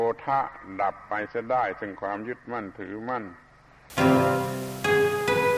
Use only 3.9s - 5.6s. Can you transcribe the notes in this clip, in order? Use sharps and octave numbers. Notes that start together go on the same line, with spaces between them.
C3 G3 C4 F4
G#4
B4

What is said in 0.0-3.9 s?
ธะดับไปเสียได้ซึ่งความยึดมั่นถือมั่น